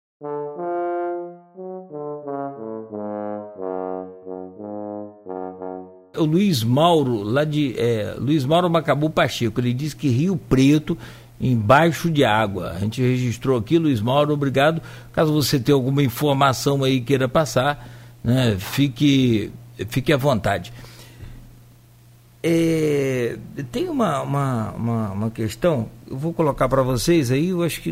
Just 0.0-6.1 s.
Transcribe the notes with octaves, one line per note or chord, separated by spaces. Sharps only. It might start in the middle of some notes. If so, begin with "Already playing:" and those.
D3
F3
F#3
D3
C#3
A2
G#2
F#2
F#2
G#2
F#2
F#2